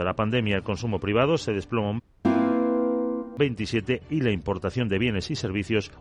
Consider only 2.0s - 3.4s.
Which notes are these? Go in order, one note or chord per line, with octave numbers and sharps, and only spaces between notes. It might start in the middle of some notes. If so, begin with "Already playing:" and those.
A#3 C4 E4 F4 B4